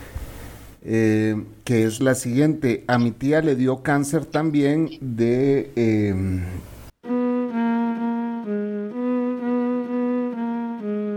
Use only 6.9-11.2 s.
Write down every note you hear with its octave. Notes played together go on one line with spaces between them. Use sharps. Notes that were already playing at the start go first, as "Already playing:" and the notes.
B3
A#3
A#3
G#3
B3
B3
B3
A#3
G#3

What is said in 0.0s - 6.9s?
Eh, que es la siguiente. A mi tía le dio cáncer también de em,